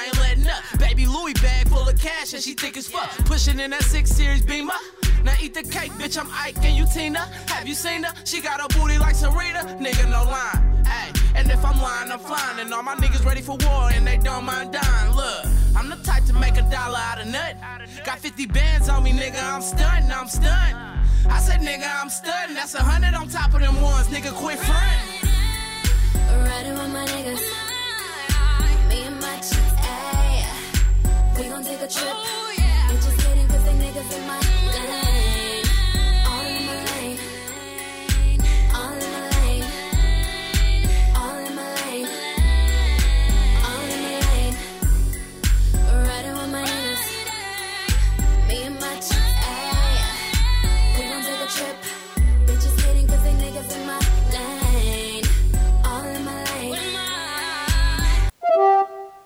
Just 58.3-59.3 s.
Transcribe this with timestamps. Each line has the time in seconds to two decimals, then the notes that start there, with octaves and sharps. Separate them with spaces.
58.44 F5
58.50 E5
58.56 G4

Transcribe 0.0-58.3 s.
ain't letting up. Baby Louis bag full of cash and she thick as fuck. Pushing in that 6 Series Beamer. Now eat the cake, bitch, I'm Ike and you Tina. Have you seen her? She got a booty like Serena. Nigga, no line. Ay, and if I'm lying, I'm flying. And all my niggas ready for war and they don't mind dying. Look, I'm the type to make a dollar out of nut. Got 50 bands on me, nigga, I'm stunned, I'm stunned. I said, nigga, I'm stunned. That's a hundred on top of them ones, nigga, quit frontin'. Riding with my niggas. Me and my chicks, ayy. We gon' take a trip.